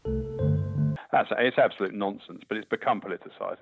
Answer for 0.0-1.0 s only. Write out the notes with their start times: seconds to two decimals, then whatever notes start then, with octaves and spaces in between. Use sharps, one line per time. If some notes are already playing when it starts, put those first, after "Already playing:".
0.05 C2 C3 A3 A4
0.39 G2 D3 A3 C5
0.75 D3 A3